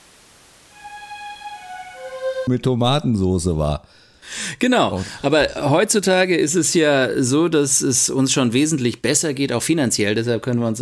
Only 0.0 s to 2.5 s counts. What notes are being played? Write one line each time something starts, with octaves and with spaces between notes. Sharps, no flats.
G#5
F#5
C5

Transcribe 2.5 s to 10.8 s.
mit Tomatensoße war. Genau, aber heutzutage ist es ja so, dass es uns schon wesentlich besser geht, auch finanziell. Deshalb können wir uns